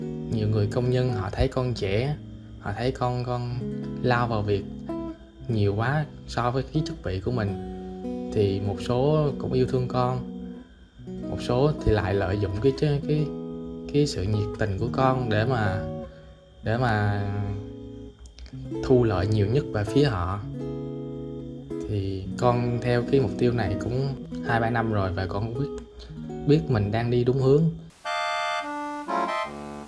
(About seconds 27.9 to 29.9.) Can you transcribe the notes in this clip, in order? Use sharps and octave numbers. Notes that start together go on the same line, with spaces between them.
D#5 F5 A5 D6 F#6 G6
D4
F#3 G3 A3 C#4 E4 F4
D#5 E5 G5 A5 C6
D2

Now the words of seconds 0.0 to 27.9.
Nhiều người công nhân họ thấy con trẻ, họ thấy con con lao vào việc nhiều quá so với cái chức vị của mình. Thì một số cũng yêu thương con, một số thì lại lợi dụng cái cái cái sự nhiệt tình của con để mà để mà thu lợi nhiều nhất về phía họ. Thì con theo cái mục tiêu này cũng hai, ba năm rồi và con biết biết mình đang đi đúng hướng.